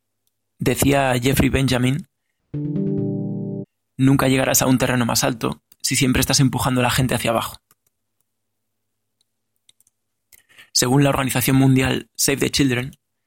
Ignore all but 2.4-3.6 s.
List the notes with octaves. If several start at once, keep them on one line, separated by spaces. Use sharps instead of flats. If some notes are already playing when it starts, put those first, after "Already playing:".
D3
E3
G3
D3
A#2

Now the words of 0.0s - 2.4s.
Decía Jeffrey Benjamin,